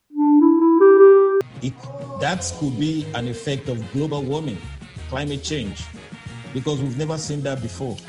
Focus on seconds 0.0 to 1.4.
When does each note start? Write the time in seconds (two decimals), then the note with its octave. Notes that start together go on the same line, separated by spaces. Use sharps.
0.12 D4
0.41 E4
0.60 E4
0.80 G4
0.99 G4